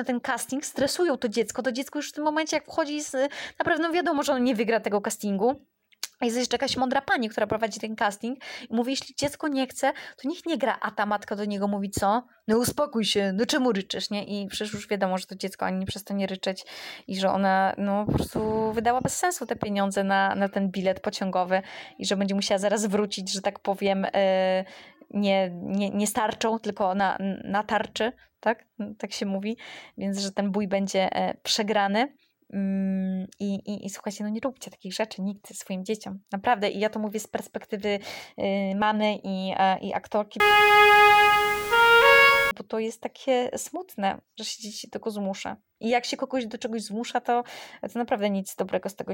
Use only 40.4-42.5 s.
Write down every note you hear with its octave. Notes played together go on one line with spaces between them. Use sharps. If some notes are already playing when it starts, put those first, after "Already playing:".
Already playing: G#4
A#4
C#5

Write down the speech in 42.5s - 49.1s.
bo to jest takie smutne, że się dzieci tego zmusza. I jak się kogoś do czegoś zmusza, to, to naprawdę nic dobrego z tego